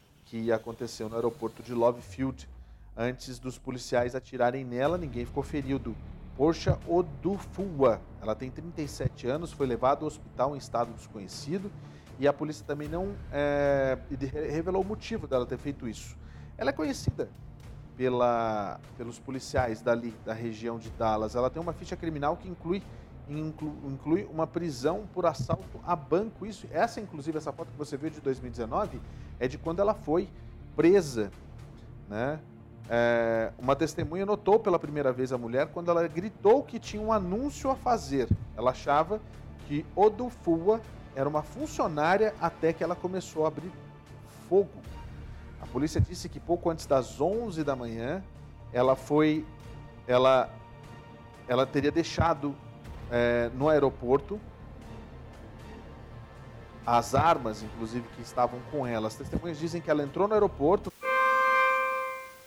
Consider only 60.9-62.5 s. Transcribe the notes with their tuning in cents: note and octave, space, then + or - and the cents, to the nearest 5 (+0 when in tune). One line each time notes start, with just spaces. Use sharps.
C5 +0 D6 +10